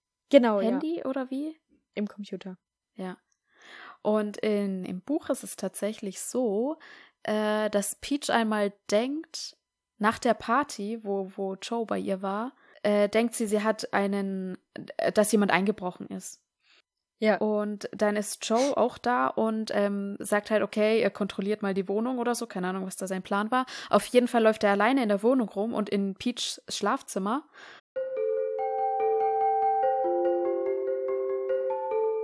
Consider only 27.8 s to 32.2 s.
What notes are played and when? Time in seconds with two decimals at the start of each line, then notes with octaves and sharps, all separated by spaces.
27.96 C5
28.17 A4
28.37 C5
28.59 G5
28.78 G5
29.00 A4
29.20 G5
29.41 G5
29.62 G5
29.83 C5
30.04 F4
30.25 C5
30.45 G4
30.66 G4
30.87 C5
31.08 G4
31.29 G4
31.49 C5
31.70 A5
31.91 A4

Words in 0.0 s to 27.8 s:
Genau, ja. Handy oder wie? Im Computer. Ja. Und in, im Buch ist es tatsächlich so, äh, dass Peach einmal denkt, nach der Party, wo, wo Joe bei ihr war, äh, denkt sie, sie hat einen, äh, dass jemand eingebrochen ist. Ja. Und dann ist Joe auch da und ähm, sagt halt, okay, er kontrolliert mal die Wohnung oder so. Keine Ahnung, was da sein Plan war. Auf jeden Fall läuft er alleine in der Wohnung rum und in Peachs Schlafzimmer.